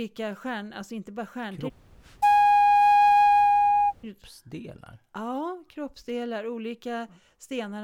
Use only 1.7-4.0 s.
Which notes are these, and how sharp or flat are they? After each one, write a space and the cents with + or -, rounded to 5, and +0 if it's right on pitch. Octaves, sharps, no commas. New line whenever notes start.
G#5 -20